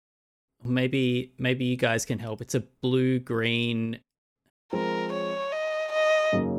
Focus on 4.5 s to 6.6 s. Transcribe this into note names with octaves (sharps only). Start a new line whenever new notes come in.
F3 G#3 C4 A#4
C#5
D#5
D#5
F#2 C#3 F#3 A#3 D#4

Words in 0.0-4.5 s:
Maybe maybe you guys can help. It's a blue green